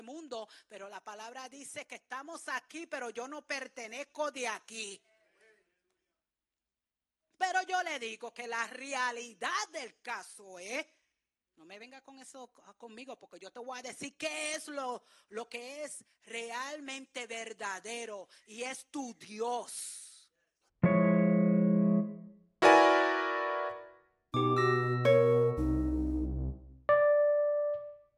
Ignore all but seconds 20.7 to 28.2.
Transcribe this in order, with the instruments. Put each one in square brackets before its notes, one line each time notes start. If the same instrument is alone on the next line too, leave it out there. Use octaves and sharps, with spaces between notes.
[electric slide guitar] F3 G#3 E4 C#5
[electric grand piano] E4 F#4 A#4 B4 D5 G#5
[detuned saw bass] B2 [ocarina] D#4 [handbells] G4 D6
[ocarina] F#4 [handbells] E6 A#6
[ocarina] A#4 [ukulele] C#5
[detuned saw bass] C2 [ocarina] D#4
[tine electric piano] D5